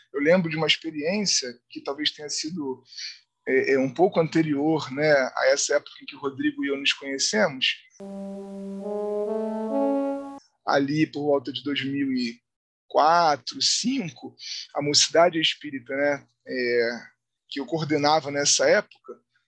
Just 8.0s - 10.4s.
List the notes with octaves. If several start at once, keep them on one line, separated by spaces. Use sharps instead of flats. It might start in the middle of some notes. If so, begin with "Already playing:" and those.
Already playing: G3
G3
G#3
A3
C#4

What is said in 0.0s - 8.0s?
Eu lembro de uma experiência que talvez tenha sido é, é um pouco anterior, né, a essa época em que o Rodrigo e eu nos conhecemos,